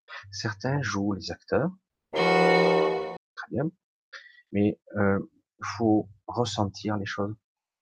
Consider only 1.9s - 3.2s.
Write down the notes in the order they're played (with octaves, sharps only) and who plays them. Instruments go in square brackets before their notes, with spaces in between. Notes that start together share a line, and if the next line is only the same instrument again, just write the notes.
[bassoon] D#2 [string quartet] F3 F#4 B4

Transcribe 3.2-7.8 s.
très bien, mais euh, faut ressentir les choses.